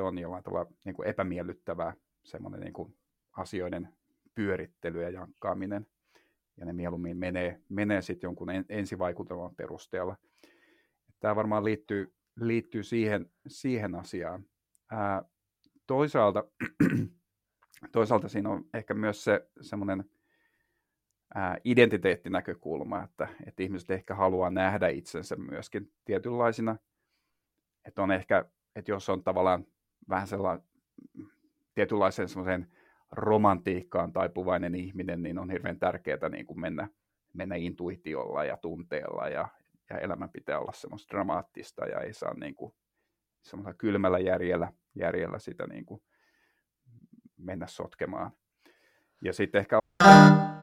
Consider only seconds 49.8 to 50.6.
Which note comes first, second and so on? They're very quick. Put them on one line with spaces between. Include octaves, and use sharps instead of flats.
F3 G3 D#3 D4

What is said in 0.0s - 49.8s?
on jollain tavalla niin kuin epämiellyttävää, semmoinen niin kuin asioiden pyörittely ja jankkaaminen ja ne mieluummin menee, menee sitten jonkun ensivaikutelman perusteella. Tämä varmaan liittyy, liittyy siihen, siihen asiaan. Ää, toisaalta, toisaalta siinä on ehkä myös se semmoinen identiteettinäkökulma, että, että ihmiset ehkä haluaa nähdä itsensä myöskin tietynlaisina, että on ehkä, että jos on tavallaan vähän sellainen tietynlaisen semmoisen romantiikkaan taipuvainen ihminen, niin on hirveän tärkeää niin kuin mennä, mennä intuitiolla ja tunteella ja, ja elämän pitää olla semmoista dramaattista ja ei saa niin kuin, kylmällä järjellä, järjellä sitä niin kuin mennä sotkemaan. Ja sitten ehkä